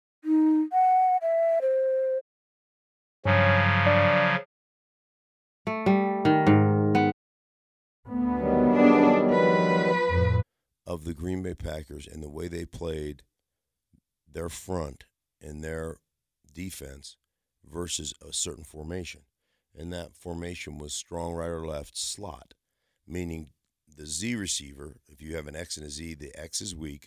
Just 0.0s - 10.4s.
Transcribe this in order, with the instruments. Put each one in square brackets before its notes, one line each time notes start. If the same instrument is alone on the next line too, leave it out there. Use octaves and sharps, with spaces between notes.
[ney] D#4
F#5
E5
C5
[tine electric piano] G2 [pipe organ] C#3 F3 F#3 [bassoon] C#4
[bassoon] D4
[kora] A3
G3
D#3
G#2
B3
[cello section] D2 [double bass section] B3
[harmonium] D#3 F#3 G3
[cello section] D4 G#4
F3 B4
[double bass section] F2 A2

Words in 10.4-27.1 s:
of the Green Bay Packers and the way they played their front and their defense versus a certain formation. And that formation was strong right or left slot, meaning the Z receiver, if you have an X and a Z, the X is weak